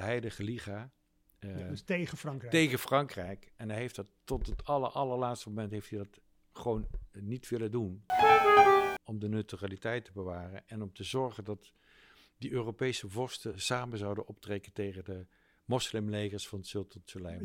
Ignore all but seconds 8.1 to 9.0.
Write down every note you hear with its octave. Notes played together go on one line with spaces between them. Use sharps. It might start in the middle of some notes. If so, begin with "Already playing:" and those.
Already playing: F#5
A4 G#5
G5
G#4
G5
G4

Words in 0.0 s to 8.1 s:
Heilige Liga. Eh, dus tegen Frankrijk. tegen Frankrijk. En hij heeft dat tot het aller, allerlaatste moment heeft hij dat gewoon niet willen doen